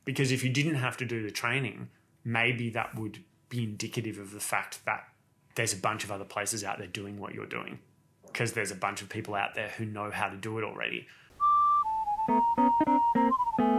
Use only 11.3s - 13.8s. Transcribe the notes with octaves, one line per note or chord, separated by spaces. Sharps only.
D6
A5
G#5
A5
A3 B3 A#5
B3 C#4 A#5
D#4
C4 D4 A#5
A#3 C4 A#5
C6
B5
A#5
A5
A3 B3 G#5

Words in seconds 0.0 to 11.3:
Because if you didn't have to do the training, maybe that would be indicative of the fact that there's a bunch of other places out there doing what you're doing. Because there's a bunch of people out there who know how to do it already.